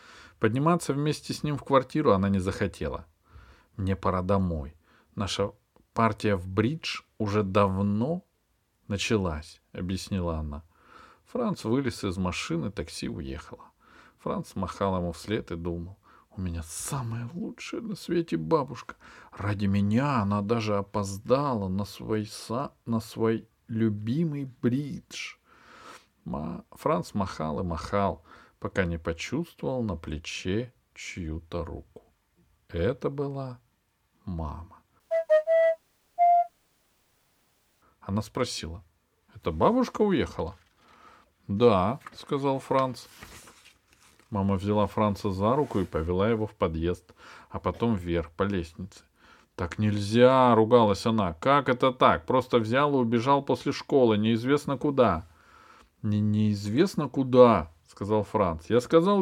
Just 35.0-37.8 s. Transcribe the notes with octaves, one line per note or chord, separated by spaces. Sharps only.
E5
D#5
E5
F5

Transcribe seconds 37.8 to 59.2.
Она спросила, «Это бабушка уехала?» «Да»,— сказал Франц. Мама взяла Франца за руку и повела его в подъезд, а потом вверх по лестнице. «Так нельзя!»— ругалась она. «Как это так? Просто взял и убежал после школы, неизвестно куда». «Не неизвестно куда»,— сказал Франц. «Я сказал